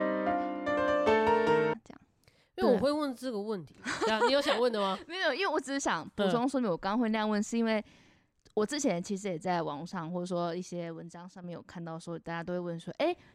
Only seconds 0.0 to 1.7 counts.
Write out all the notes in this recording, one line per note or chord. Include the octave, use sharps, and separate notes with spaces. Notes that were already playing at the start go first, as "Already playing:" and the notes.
Already playing: G3 C4 D#4 D5 D#5
D4 F4 F5
D4 D5
C5
D5
A3 A4 A5
A#4 A#5
D#3 A#4 A#5